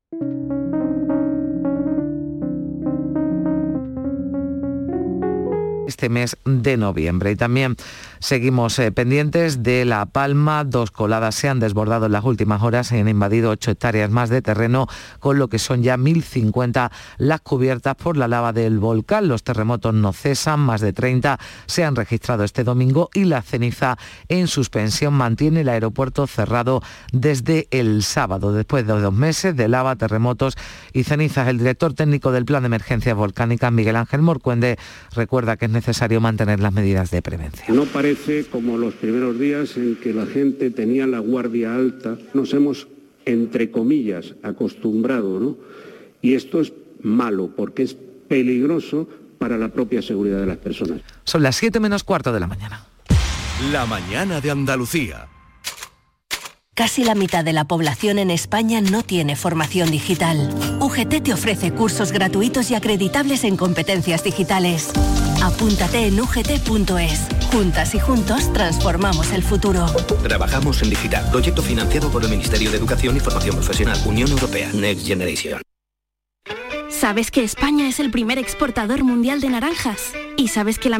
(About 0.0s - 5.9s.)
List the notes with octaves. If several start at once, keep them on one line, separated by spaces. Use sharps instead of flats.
E4
C3 C#4 D#4
C2
C#4
F3
D#4
C4 D4
C2
D4
C3 C#4 D#4
C2
F3
C#4
C2 D4
D#4
D3 D4 E4
D2
F3 C4 D4
D2
D#4
D3 C4 D4
D2
C#4 D#4
F3
C#4 D#4
D2
B2 C4
E2 C4
C#4
F#3
C#4
E2
B2 C#4
E2 F4
E4 F#4
F#3
F#4 G#4
E2
B4
E3 G#4 A#4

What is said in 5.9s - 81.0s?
este mes de noviembre. Y también seguimos eh, pendientes de La Palma. Dos coladas se han desbordado en las últimas horas y han invadido 8 hectáreas más de terreno, con lo que son ya 1.050 las cubiertas por la lava del volcán. Los terremotos no cesan, más de 30 se han registrado este domingo y la ceniza en suspensión mantiene el aeropuerto cerrado desde el sábado, después de dos meses de lava, terremotos y cenizas. El director técnico del Plan de Emergencias Volcánicas, Miguel Ángel Morcuende, recuerda que es necesario mantener las medidas de prevención. No parece como los primeros días en que la gente tenía la guardia alta. Nos hemos, entre comillas, acostumbrado, ¿no? Y esto es malo porque es peligroso para la propia seguridad de las personas. Son las 7 menos cuarto de la mañana. La mañana de Andalucía. Casi la mitad de la población en España no tiene formación digital. UGT te ofrece cursos gratuitos y acreditables en competencias digitales. Apúntate en ugt.es. Juntas y juntos transformamos el futuro. Trabajamos en digital. Proyecto financiado por el Ministerio de Educación y Formación Profesional. Unión Europea. Next Generation. ¿Sabes que España es el primer exportador mundial de naranjas? ¿Y sabes que la